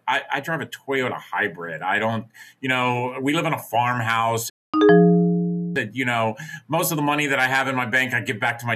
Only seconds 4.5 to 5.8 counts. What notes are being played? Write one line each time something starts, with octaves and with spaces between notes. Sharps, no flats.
D#4
G#4
F3